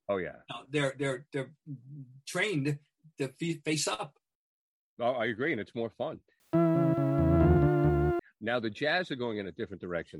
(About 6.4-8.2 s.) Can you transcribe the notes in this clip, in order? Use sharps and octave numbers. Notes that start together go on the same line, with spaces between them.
E3 E4
C#3
C#3
E2
D2 F4
D3
D2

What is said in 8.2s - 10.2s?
Now the Jazz are going in a different direction.